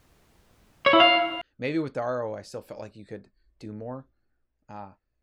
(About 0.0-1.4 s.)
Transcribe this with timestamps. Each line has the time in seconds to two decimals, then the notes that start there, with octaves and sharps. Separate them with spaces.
0.86 C#5
0.93 E4
1.00 F5